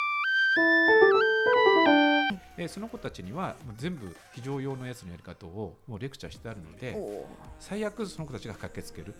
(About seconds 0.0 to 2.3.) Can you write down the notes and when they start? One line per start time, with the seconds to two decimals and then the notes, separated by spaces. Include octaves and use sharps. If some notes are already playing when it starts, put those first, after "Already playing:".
Already playing: D6
0.24 G6
0.56 E4 A6
0.88 A4
1.01 G4
1.11 A4 E6
1.21 G6
1.46 B4
1.53 A4 B5
1.66 G4
1.75 E4
1.86 D4 G5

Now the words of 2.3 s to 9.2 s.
でえーその子たちには全部非常用のやつのやり方をもうレクチャーしてあるので最悪その子たちが駆けつける。